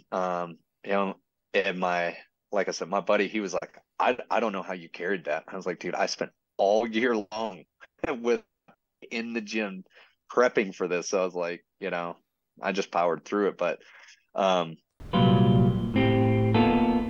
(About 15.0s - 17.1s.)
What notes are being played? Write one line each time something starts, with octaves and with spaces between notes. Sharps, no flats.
C2 A#2 F#3 G3 F4 B4
A2 C4 G4
A#3 B3 D#4 F4 A4